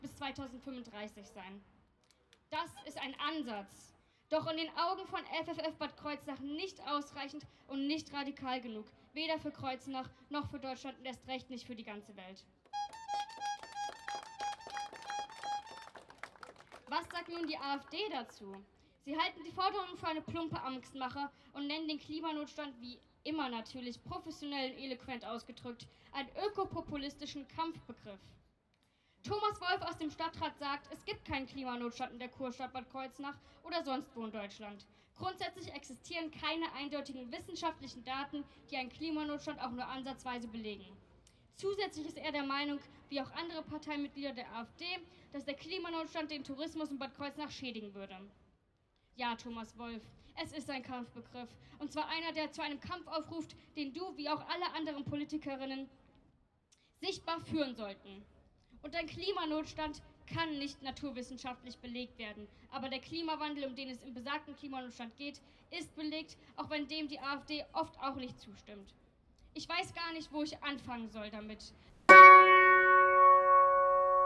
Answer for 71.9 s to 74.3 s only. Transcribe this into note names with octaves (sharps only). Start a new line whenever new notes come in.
F#4 C#5